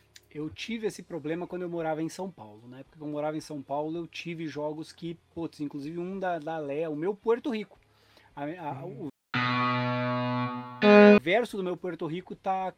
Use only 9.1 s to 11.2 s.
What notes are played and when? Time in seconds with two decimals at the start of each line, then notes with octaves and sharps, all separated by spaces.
9.35 B2
10.83 G#3 B3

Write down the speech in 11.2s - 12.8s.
verso do meu Porto Rico tá,